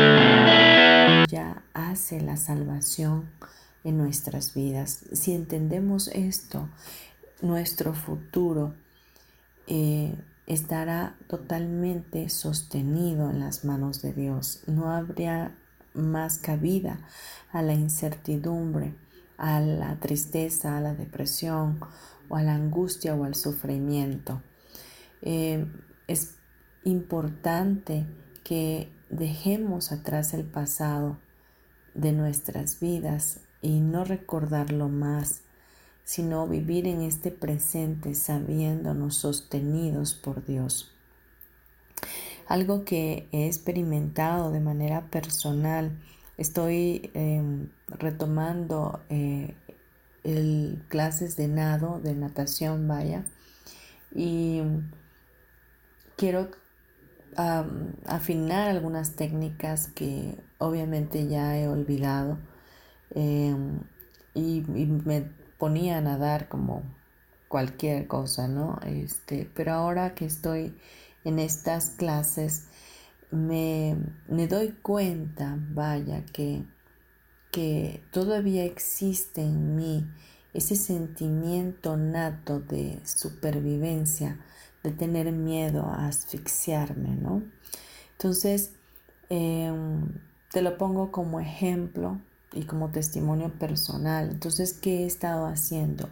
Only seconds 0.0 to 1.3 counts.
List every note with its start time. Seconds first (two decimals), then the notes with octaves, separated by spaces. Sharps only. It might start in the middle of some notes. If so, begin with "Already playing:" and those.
Already playing: D3 A3
0.17 B2
0.47 E4
0.77 B3
1.07 E3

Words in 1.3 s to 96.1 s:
ya hace la salvación en nuestras vidas. Si entendemos esto, nuestro futuro eh, estará totalmente sostenido en las manos de Dios. No habría más cabida a la incertidumbre, a la tristeza, a la depresión o a la angustia o al sufrimiento. Eh, importante que dejemos atrás el pasado de nuestras vidas y no recordarlo más, sino vivir en este presente sabiéndonos sostenidos por Dios. Algo que he experimentado de manera personal, estoy em, retomando eh, clases de nado, de natación, vaya, y quiero afinar algunas técnicas que obviamente ya he olvidado em, y, me ponía a nadar como cualquier cosa, ¿no? Este, pero ahora que estoy en estas clases, me, me doy cuenta, vaya, que, que todavía existe en mí ese sentimiento nato de supervivencia, de tener miedo a asfixiarme, ¿no? Entonces, em, te lo pongo como ejemplo y como testimonio personal. Entonces, ¿qué he estado haciendo?